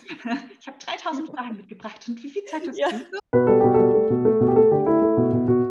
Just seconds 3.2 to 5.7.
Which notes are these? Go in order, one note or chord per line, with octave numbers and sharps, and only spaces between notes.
B2 B4
G3 A4
B2 G4
G3 A4
A3
B2
A3
B2
G4
A3 A4
D3 G4
A3 E4
A3
B2
B2
B2 F#4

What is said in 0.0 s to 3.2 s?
Ich habe 3000 Fragen mitgebracht und wie viel Zeit hast ja, du?